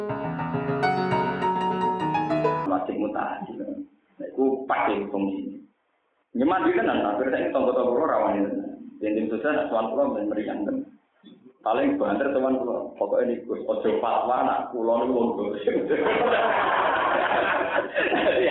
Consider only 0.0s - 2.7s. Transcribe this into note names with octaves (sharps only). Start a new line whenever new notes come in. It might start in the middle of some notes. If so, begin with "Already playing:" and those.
Already playing: G#3
C#2
E2
E2
C#3
C#3
F#3 F#5
F#3
C#2 A#5
F#3
F#3 A#5
F#3
A#5
F#3
F#3 A#5
D#2 A#5
D#2 G#5
D#2 E5
B4